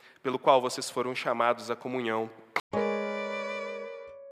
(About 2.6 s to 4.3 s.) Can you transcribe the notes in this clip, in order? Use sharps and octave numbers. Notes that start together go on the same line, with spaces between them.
G#3 G#4 A#4 B4 C#5 D5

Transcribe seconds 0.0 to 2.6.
pelo qual vocês foram chamados à comunhão